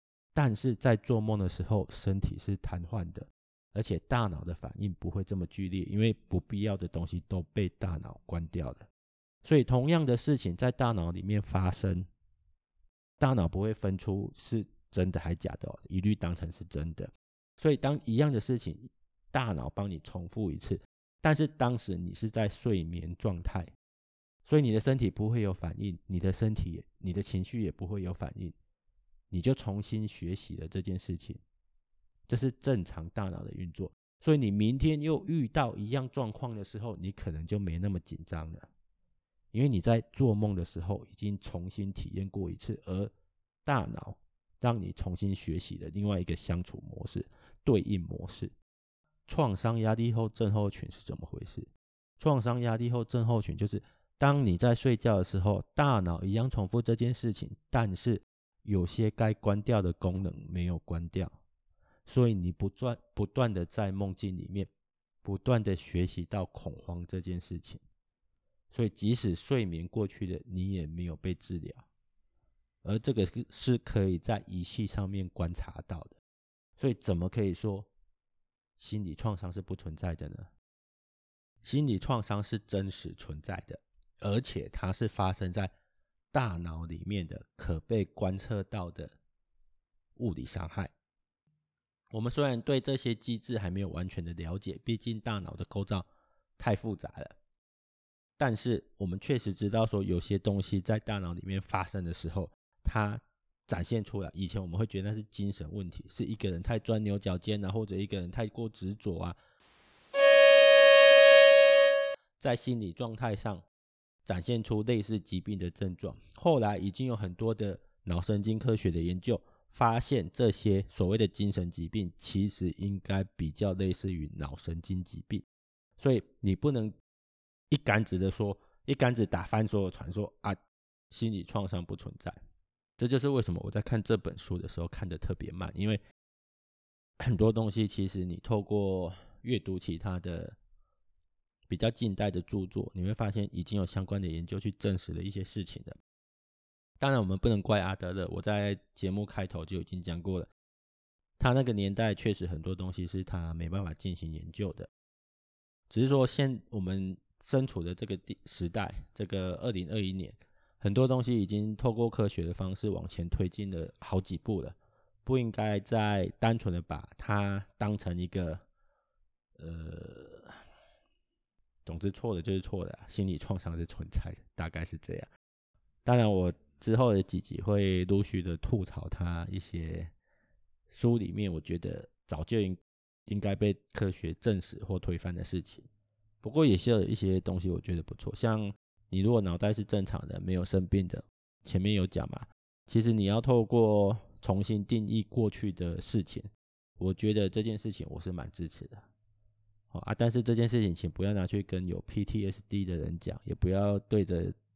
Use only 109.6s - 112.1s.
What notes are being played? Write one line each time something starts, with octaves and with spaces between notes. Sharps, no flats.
C#5 D#5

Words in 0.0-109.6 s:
但是在做梦的时候，身体是瘫痪的，而且大脑的反应不会这么剧烈，因为不必要的东西都被大脑关掉了。所以同样的事情在大脑里面发生，大脑不会分出是真的还假的哦，一律当成是真的。所以当一样的事情，大脑帮你重复一次。但是当时你是在睡眠状态，所以你的身体不会有反应，你的身体、你的情绪也不会有反应，你就重新学习了这件事情，这是正常大脑的运作。所以你明天又遇到一样状况的时候，你可能就没那么紧张了，因为你在做梦的时候已经重新体验过一次，而大脑让你重新学习了另外一个相处模式、对应模式。创伤压力后症候群是怎么回事？创伤压力后症候群就是当你在睡觉的时候，大脑一样重复这件事情，但是有些该关掉的功能没有关掉，所以你不断不断的在梦境里面不断的学习到恐慌这件事情，所以即使睡眠过去了，你也没有被治疗，而这个是是可以在仪器上面观察到的，所以怎么可以说？心理创伤是不存在的呢？心理创伤是真实存在的，而且它是发生在大脑里面的，可被观测到的物理伤害。我们虽然对这些机制还没有完全的了解，毕竟大脑的构造太复杂了，但是我们确实知道说，有些东西在大脑里面发生的时候，它。展现出来，以前我们会觉得那是精神问题，是一个人太钻牛角尖啊，或者一个人太过执着啊，